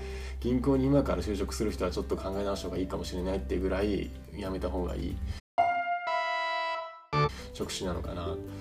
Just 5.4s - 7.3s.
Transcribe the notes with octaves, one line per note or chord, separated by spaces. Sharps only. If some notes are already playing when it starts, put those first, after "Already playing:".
F5
E5 B5
D2 A4 D6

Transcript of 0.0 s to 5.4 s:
銀行に今から就職する人はちょっと考え直した方がいいかもしれないっていうぐらいやめた方がいい